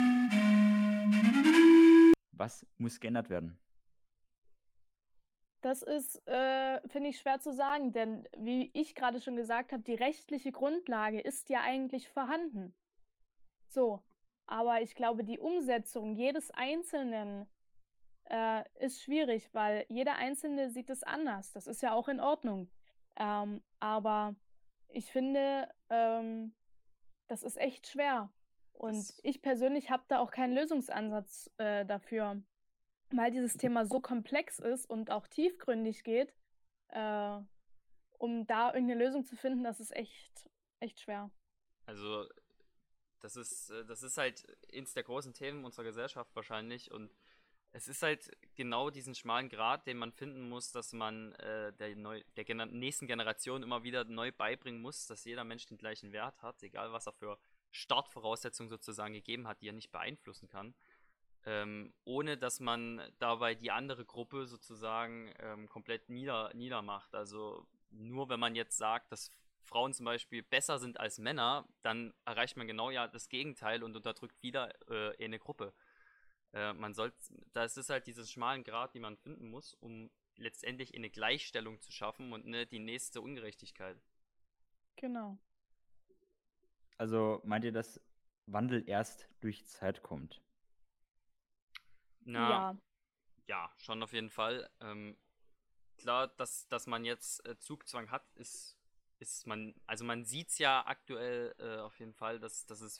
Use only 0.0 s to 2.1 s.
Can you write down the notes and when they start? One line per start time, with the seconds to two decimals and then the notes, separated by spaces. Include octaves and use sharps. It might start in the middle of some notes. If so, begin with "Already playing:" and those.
Already playing: B3
0.30 G#3
1.12 G#3
1.23 A#3
1.33 C#4
1.44 D#4
1.53 E4